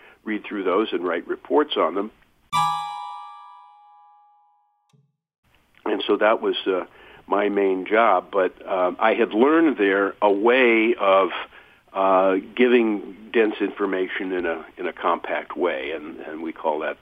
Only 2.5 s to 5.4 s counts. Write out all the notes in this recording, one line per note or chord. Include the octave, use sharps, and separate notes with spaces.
G#5 A#5 B5 D6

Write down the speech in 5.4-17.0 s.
And so that was uh, my main job. But um, I had learned there a way of uh, giving dense information in a in a compact way, and, and we call that